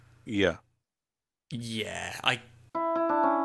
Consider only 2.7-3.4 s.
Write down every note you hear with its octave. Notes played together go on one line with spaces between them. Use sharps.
E4
E4
D4
C#4